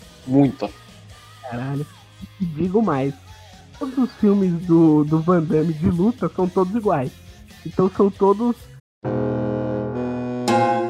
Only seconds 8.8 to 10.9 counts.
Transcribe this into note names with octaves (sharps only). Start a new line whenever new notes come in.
E1 G#2
B2
A#2 C5 G#5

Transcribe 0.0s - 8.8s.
Muito afim. Caralho. Digo mais. Todos os filmes do, do Van Damme de luta são todos iguais. Então são todos